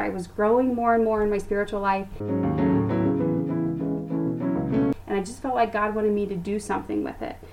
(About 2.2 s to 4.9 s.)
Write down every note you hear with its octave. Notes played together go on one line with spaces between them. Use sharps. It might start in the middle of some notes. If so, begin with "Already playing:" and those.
Already playing: G#2
F#3 C#4
D#2
C#3 F#3 A3 C#4
A2
F#3 B3 E4
C#3
E3 B3
C#3
E3 B3 E4
C#2
C#3 E3 G#3 C#4
C#3
E3 A3 C#4 E4
B2
F#3 C#4 E4
C#2
B2 A3 C#4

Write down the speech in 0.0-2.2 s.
I was growing more and more in my spiritual life.